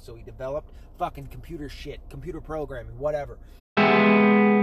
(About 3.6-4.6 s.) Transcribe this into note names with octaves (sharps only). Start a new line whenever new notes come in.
G#3 B3 G4 E5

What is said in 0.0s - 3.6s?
So he developed fucking computer shit, computer programming, whatever.